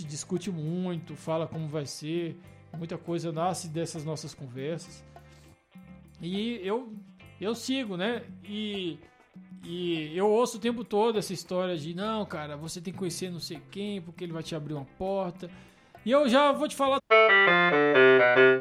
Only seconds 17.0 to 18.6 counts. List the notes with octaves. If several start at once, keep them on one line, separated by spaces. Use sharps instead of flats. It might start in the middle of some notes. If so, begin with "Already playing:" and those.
A3
G3
F3
D3
C3
B2
C3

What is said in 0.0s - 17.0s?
discute muito, fala como vai ser, muita coisa nasce dessas nossas conversas. E eu eu sigo, né? E e eu ouço o tempo todo essa história de não, cara, você tem que conhecer não sei quem, porque ele vai te abrir uma porta. E eu já vou te falar,